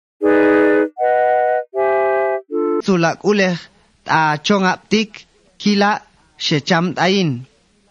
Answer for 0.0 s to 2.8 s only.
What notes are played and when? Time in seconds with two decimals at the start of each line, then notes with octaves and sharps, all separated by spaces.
0.20 D#4 G#4 B4 D5
0.97 B4 D#5 F#5
1.73 G4 C5 E5 G#5
2.50 D4 F4 A4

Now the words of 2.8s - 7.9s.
tulakuleh tachong ap tik kila shecham dain